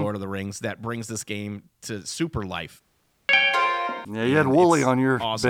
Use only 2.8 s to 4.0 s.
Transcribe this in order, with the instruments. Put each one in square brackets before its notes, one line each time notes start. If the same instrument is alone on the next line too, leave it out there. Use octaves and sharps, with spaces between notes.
[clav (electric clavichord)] C#5 G5
[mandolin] F4 A#4 C5